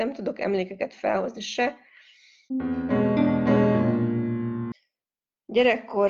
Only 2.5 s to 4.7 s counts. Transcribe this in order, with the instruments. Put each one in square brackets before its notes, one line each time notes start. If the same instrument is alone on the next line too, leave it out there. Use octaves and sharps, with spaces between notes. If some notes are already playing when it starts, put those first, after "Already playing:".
Already playing: [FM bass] C4
[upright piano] E2
B2 G#3 C#4
[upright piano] E2 [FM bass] D4
[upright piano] B2 G#3 C#4
A#2